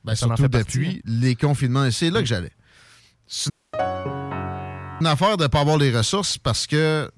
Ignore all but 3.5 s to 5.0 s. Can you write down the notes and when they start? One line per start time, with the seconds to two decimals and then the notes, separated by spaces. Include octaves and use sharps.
3.73 D#5
3.79 F#2 C#5 F#5
4.05 C#3
4.31 F#2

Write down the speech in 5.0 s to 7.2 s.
une affaire de ne pas avoir les ressources parce que,